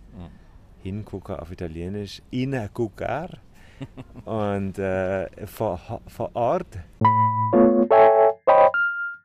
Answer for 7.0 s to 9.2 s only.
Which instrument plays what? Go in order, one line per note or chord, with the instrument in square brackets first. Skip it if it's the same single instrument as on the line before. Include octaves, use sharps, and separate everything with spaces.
[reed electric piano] A2 B5
A3 B3 F4 C#5
A4 C#5 E5 G5 G#5
C5 C#5 D#5 G5 B5
F6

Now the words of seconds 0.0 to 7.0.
Mhm. Hingucker auf Italienisch, Inagucar. Und äh, vor, vor Ort,